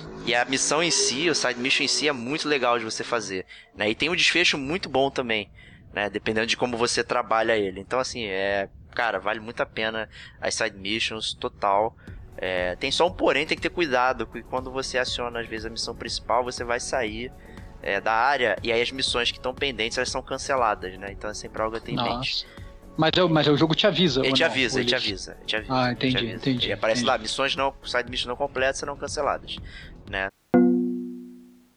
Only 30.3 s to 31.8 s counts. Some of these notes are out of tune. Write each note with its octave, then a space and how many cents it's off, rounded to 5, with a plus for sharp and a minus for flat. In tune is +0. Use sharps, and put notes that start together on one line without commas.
F#3 +0 B3 +0 F4 +10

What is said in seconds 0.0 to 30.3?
e a missão em si, o side mission em si é muito legal de você fazer, né? E tem um desfecho muito bom também, né? Dependendo de como você trabalha ele. Então assim, é, cara, vale muito a pena as side missions total. É, tem só um porém, tem que ter cuidado, porque quando você aciona às vezes a missão principal, você vai sair é, da área e aí as missões que estão pendentes elas são canceladas, né? Então é sempre algo a ter em mente. Mas, eu, mas o jogo te avisa. Ele te avisa, ele te avisa, ele te avisa. Ah, entendi, avisa. entendi. E aparece entendi. lá, missões não, side missions não completas serão canceladas. Né?